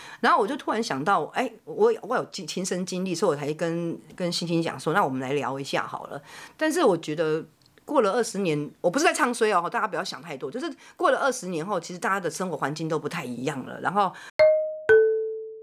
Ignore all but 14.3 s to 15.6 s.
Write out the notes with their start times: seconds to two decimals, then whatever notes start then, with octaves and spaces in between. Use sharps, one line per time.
14.39 D#5
14.89 A4